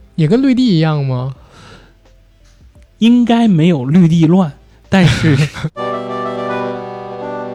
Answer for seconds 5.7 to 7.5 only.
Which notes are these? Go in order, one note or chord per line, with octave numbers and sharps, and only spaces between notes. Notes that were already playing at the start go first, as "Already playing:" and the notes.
B2 G3 D5
E5
D5
E5
D5
B4
B3
B3
D4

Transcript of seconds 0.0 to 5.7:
也跟绿地一样吗？应该没有绿地乱，但是，